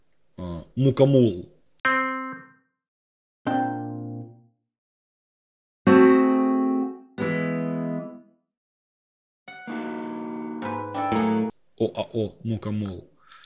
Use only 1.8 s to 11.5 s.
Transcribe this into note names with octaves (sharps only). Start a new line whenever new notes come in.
C4
A#2 C4 D4 G5
A3 C4 F#4 G#4
E3 G#3 B3
F#5
A#3 D#4 F#4
G#2 B4
D4 E4 A4 G5
A2 F#3 A#3 G#4 A#5